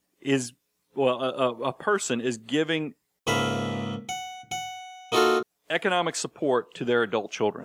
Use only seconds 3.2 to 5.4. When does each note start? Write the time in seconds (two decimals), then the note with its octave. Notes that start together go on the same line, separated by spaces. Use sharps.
3.27 C#2 G#2 A#3 E5 F5 B5
4.09 F#5
4.51 F#5
5.12 A#3 D#4 F4 F#4 A4 F5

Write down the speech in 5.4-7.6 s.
economic support to their adult children.